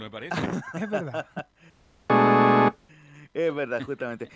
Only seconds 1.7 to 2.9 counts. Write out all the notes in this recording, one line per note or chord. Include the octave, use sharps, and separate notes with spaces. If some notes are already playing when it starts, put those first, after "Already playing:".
B2 G#3 A3 D4 G#4 C#6